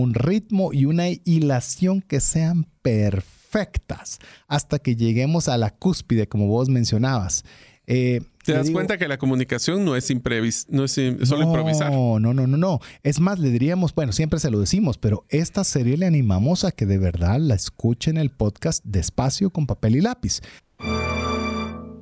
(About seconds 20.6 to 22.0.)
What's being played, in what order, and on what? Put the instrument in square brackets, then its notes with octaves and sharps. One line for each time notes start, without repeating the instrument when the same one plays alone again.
[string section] E2 B2 A3 D6